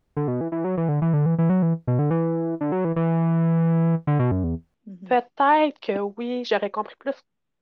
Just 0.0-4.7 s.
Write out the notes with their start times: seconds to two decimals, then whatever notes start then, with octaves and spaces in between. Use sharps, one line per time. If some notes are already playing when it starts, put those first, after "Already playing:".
0.16 D3
0.28 B2
0.41 E3
0.52 E3
0.64 F#3
0.77 E3
0.89 D3
1.02 E3
1.13 D3
1.26 E3
1.38 E3
1.50 F#3
1.62 E3
1.87 B2
1.99 D3
2.11 E3
2.61 D3
2.72 F#3
2.85 E3
2.96 E3
4.07 D3
4.19 B2
4.31 F#2
4.44 E2